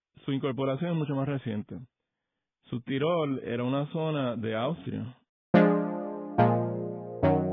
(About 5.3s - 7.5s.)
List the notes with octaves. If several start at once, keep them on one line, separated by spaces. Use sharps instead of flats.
F3 G#3 D4
A#2 F3 G#3
F#2 D#3 F#3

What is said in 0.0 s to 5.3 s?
su incorporación es mucho más reciente. Tirol era una zona de Austria.